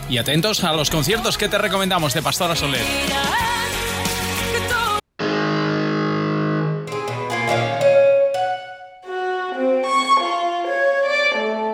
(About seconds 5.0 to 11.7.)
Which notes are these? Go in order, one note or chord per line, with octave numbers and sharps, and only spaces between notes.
D#3 G#3
C4 G#4
B2
A#3 F4 G#4
A#2 D#3 C#4 F5
C#4
F#5
F#4
C4
C#6
F4
C#5
D5
A3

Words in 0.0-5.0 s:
Y atentos a los conciertos que te recomendamos de Pastora Soler.